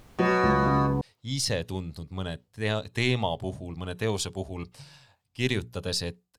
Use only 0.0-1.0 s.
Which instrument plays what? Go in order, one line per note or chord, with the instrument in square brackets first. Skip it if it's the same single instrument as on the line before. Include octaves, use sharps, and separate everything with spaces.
[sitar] B2 [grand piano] F#3
[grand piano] C#2
C#3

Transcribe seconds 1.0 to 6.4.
ise tundnud mõne te teema puhul, mõne teose puhul kirjutades, et,